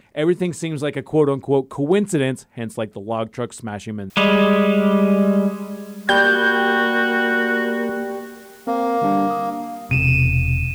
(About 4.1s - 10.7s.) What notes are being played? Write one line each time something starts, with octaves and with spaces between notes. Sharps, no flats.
G3 G#3
G3 A#3 F#4 G6
A#3 C4 A#4
D3 G3 D4
D#6
E1 C3 D#7 E7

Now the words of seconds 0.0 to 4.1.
Everything seems like a quote unquote coincidence hence like the log truck smashing him in